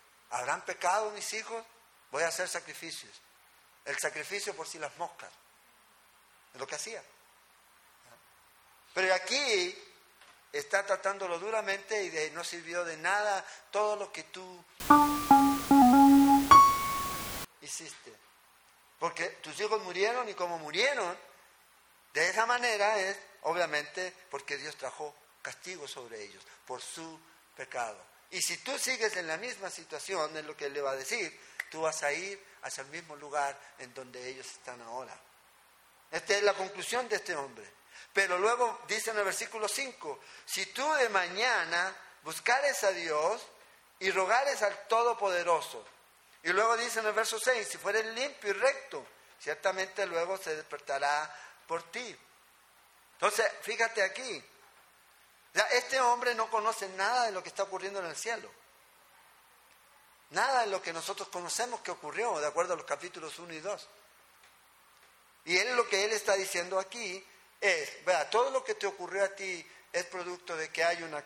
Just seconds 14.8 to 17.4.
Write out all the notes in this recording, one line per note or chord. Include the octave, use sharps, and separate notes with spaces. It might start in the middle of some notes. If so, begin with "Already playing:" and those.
D4 D6
C#4
C#4
B3
C#4
C#6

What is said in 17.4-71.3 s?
hiciste. Porque tus hijos murieron y como murieron, de esa manera es, obviamente, porque Dios trajo castigo sobre ellos por su pecado. Y si tú sigues en la misma situación, es lo que le va a decir, tú vas a ir hacia el mismo lugar en donde ellos están ahora. Esta es la conclusión de este hombre. Pero luego dice en el versículo 5, si tú de mañana buscares a Dios y rogares al Todopoderoso. Y luego dice en el verso 6, si fueres limpio y recto, ciertamente luego se despertará por ti. Entonces, fíjate aquí, este hombre no conoce nada de lo que está ocurriendo en el cielo. Nada de lo que nosotros conocemos que ocurrió, de acuerdo a los capítulos 1 y 2. Y él lo que él está diciendo aquí es, vea, todo lo que te ocurrió a ti es producto de que hay una